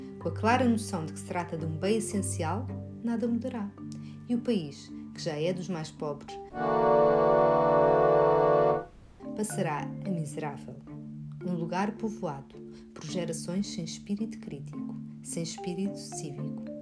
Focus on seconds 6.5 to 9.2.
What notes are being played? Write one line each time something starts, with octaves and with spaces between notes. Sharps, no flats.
D3 E3 A#3 D4 F#4